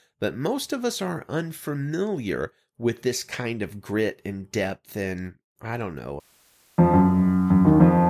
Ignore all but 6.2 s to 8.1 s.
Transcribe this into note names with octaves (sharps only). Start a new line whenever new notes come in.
F2 F3
F#2
F#2
D#2 D#3
F2 F3